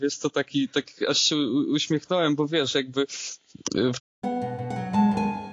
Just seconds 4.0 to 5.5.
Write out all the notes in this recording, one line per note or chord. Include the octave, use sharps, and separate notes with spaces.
B3 F#5
B2
B2
F#5
F#3
G#3 A5
D#2
G#5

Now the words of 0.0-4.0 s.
wiesz to taki, tak aż się uśmiechnąłem, bo wiesz, jakby w